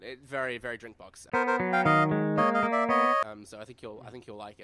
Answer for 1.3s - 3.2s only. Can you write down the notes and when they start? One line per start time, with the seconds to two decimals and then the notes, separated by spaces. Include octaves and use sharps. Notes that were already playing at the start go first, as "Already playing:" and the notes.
1.34 B3 A#4 C5
1.47 A#4 C5
1.60 F#3
1.73 F5 G5
1.85 D#3 D#5 F5
2.11 G#3
2.37 A#3 C#5 D#5
2.54 D#5 F5
2.63 A#3
2.72 D5 E5
2.89 B3 C#5 D#5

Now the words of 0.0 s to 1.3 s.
It very very Drinkbox.